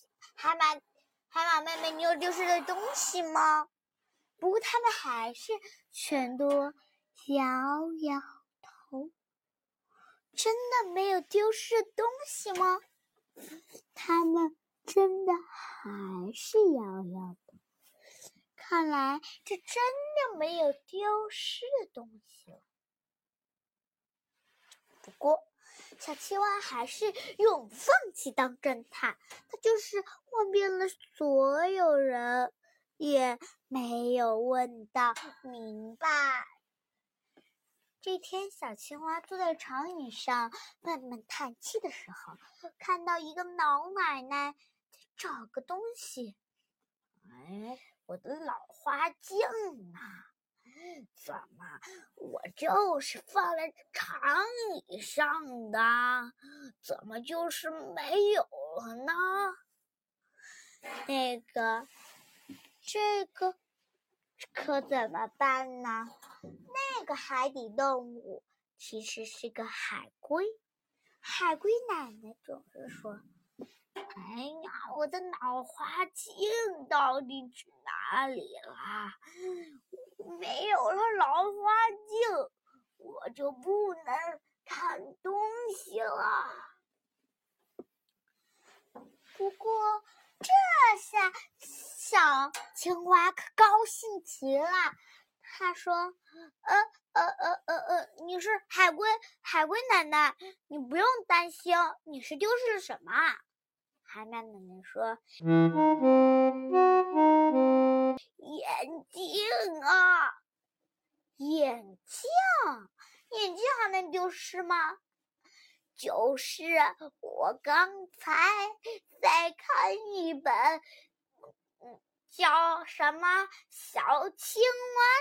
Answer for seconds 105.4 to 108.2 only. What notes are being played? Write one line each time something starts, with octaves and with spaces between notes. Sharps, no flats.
E3
D#4
C4
F#4
D#4
C4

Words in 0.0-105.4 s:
海马海马妹妹，你有丢失的东西吗？不过他们还是全都摇摇头。真的没有丢失的东西吗？他。是摇摇的，看来这真的没有丢失的东西了。不过，小青蛙还是永不放弃当侦探。他就是问遍了所有人，也没有问到明白。这天，小青蛙坐在长椅上闷闷叹气的时候，看到一个老奶奶。找个东西，哎，我的老花镜呢？怎么，我就是放在长椅上的，怎么就是没有了呢？那个，这个可怎么办呢？那个海底动物其实是个海龟，海龟奶奶总是说。哎呀，我的老花镜到底去哪里了？没有了老花镜，我就不能看东西了。不过这下小青蛙可高兴极了。他说：“呃呃呃呃呃，你是海龟，海龟奶奶，你不用担心，你是丢失了什么？”海马奶奶说